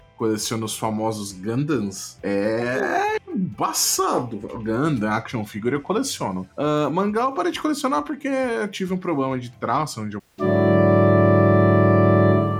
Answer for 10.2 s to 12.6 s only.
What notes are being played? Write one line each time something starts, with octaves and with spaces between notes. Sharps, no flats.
G#2 D3 F#3 E4 D5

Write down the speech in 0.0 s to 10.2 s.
coleciono os famosos Gundams. É embaçado. Ganda, action figure eu coleciono. Uh, mangá eu parei de colecionar porque eu tive um problema de traço onde eu